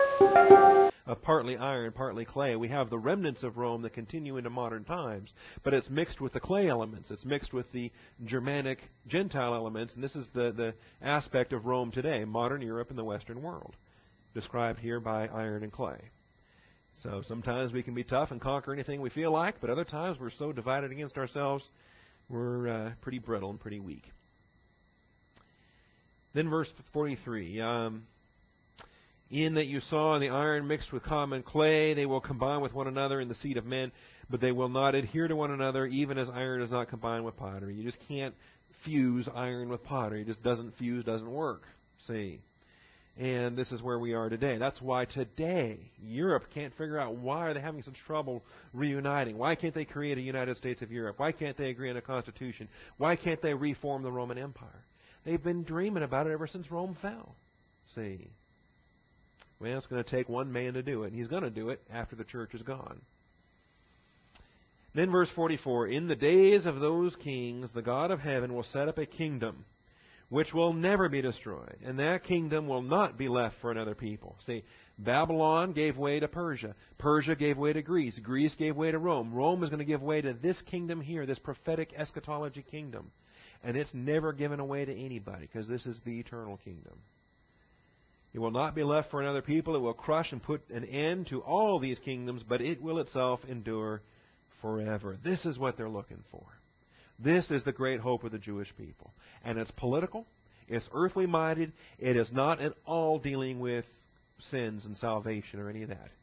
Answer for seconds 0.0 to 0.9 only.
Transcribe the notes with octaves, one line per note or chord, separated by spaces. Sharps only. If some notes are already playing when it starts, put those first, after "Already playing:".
Already playing: C#5
G4
F5
G4